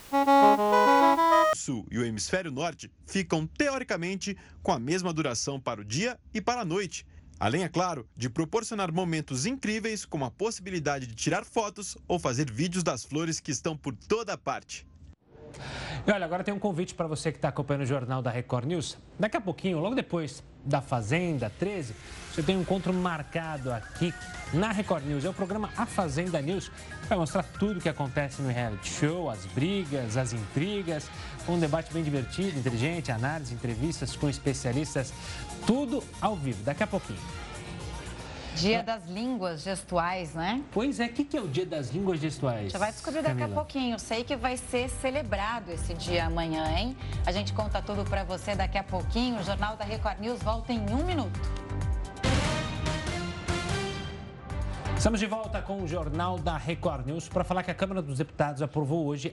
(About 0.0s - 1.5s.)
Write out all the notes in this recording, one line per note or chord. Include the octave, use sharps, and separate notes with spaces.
C#4
C#4
G#3
G#3
B4
C#4
E4
E4
D#5